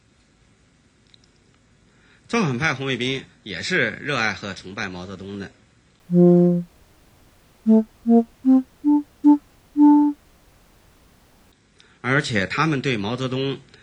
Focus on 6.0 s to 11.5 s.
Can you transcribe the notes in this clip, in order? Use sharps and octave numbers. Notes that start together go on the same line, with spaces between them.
F3
A3
A#3
C4
D4
D4
D4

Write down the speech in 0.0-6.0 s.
造反派红卫兵也是热爱和崇拜毛泽东的，